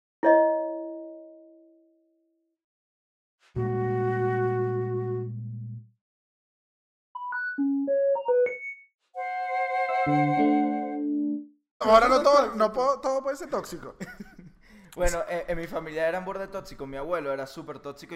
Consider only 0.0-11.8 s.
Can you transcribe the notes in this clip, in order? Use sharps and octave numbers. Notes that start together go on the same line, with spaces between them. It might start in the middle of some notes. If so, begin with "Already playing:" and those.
E4 C#5 D#5
A#2 G3 G#3 F#4
B5
F#6
C#4
C#5
A#5
B4
C#7
C5 F#5
E5 E6
D3
A3 D4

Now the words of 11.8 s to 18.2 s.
Ahora no todo, no puedo- todo puede ser tóxico. Bueno, eh, en mi familia eran borde tóxicos. Mi abuelo era súper tóxico.